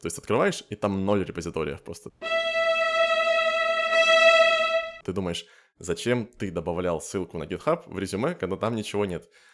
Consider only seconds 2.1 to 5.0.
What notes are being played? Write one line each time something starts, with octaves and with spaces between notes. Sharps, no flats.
E5
E5